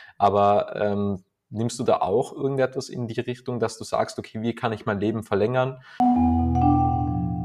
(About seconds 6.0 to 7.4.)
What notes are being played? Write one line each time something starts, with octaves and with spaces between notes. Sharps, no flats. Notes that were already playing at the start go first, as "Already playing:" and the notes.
Already playing: B3 F#5
E2
B2
F#5
D4 G5
A2
F3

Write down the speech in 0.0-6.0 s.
Aber ähm, nimmst du da auch irgendetwas in die Richtung, dass du sagst, okay, wie kann ich mein Leben verlängern?